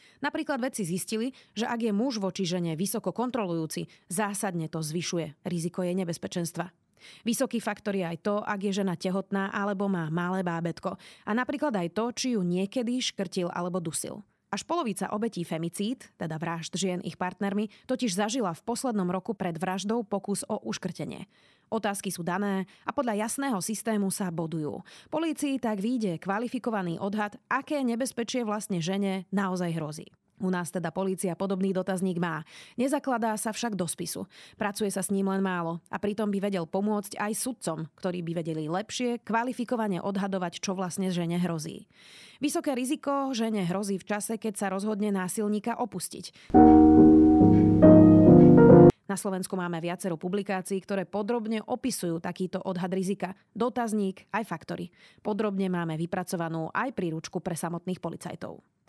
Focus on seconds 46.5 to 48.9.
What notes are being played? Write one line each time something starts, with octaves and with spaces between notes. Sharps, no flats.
D#2 D#3 A#3 F#5
D#2 D#3 A#3
G#2 F3 A#3 D#4
G#2 F3 A#3 D#4 D#5
D3 F3 B3 F4
A#4
D3 F3 B3 F4 B4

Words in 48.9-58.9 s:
Na Slovensku máme viacero publikácií, ktoré podrobne opisujú takýto odhad rizika. Dotazník aj faktory. Podrobne máme vypracovanú aj príručku pre samotných policajtov.